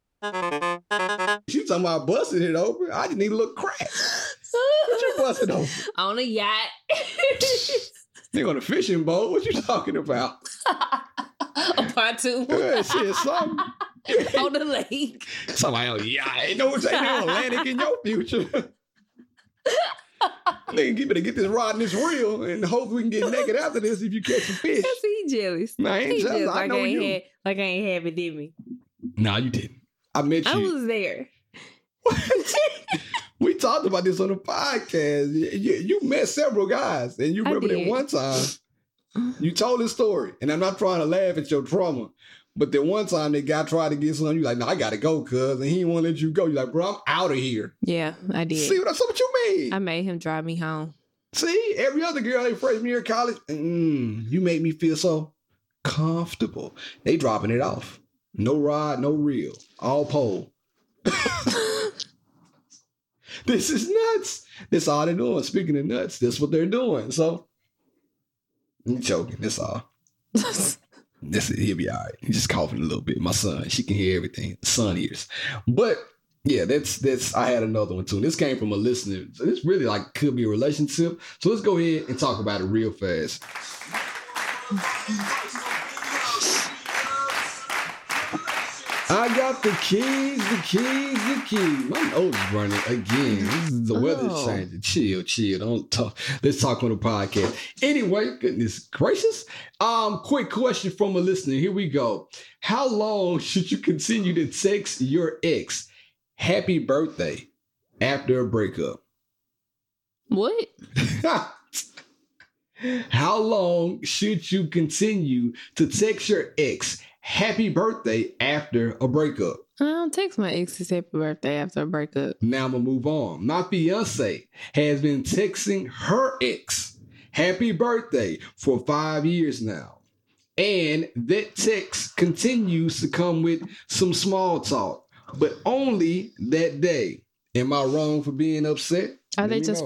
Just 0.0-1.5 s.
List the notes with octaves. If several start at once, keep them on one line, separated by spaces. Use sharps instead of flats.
G#3
F#3
F3
D3
F3
G#3
F#3
G#3
F#3
G#3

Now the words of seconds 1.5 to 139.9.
She talking about busting it open. I just need a little crack. What you busting open? on a yacht. They on a fishing boat. What you talking about? a pontoon Yeah, shit, something. on the lake. Somebody else, oh, yeah, I ain't know ain't no Atlantic in your future. Nigga, you better get this rod and this reel and hope we can get naked after this if you catch some fish. That's he jealous. Nah, I ain't He jealous. jealous I know I ain't you. had like I ain't have it in me. No, you didn't. I met I was there. we talked about this on the podcast. You, you- you met several guys, and you remember that one time you told this story, and I'm not trying to laugh at your trauma, but that one time that guy tried to get some, you like, no, I gotta go, cuz, and he didn't want to let you go. You're like, bro, I'm out of here. Yeah, I did. See what, I- so what you mean? I made him drive me home. See, every other girl they freshman year of college, mm, you made me feel so comfortable. They dropping it off. No ride, no reel. All pole. this is nuts. That's all they're doing. Speaking of nuts, that's what they're doing. So I'm joking. That's all. This he'll be all right. He's just coughing a little bit. My son, she can hear everything. Son ears. But yeah, that's that's I had another one too. This came from a listener. So this really like could be a relationship. So let's go ahead and talk about it real fast. I got the keys, the keys, the keys. My nose is running again. This is the weather's Oh. changing. Chill, chill. Don't talk. Let's talk on the podcast. Anyway, goodness gracious. Um, quick question from a listener. Here we go. How long should you continue to text your ex happy birthday after a breakup? What? How long should you continue to text your ex happy birthday after a breakup? I don't text my ex's happy birthday after a breakup. Now I'm gonna move on. My fiance has been texting her ex happy birthday for five years now. And that text continues to come with some small talk, but only that day. Am I wrong for being upset? Are Let they just know.